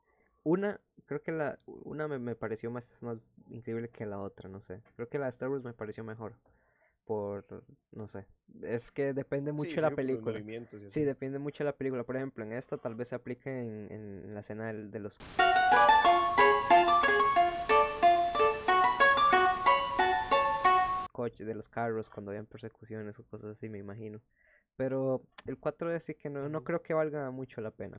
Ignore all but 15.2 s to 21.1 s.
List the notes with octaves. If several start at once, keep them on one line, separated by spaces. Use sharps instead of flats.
F#4 F5
F#5
B4 D5 G#5
A5
F4 C#6
G#4 C#5 B5
F4 A5
D6
C#5 C#6
G#4
C#6
F4
A4 D5
F4
A4 D5
F#4 C#6
B5
C#5 C#6
D6
F#4 C#6
C#5 B5
F#4 A5
C#5 A5
F#4 C#6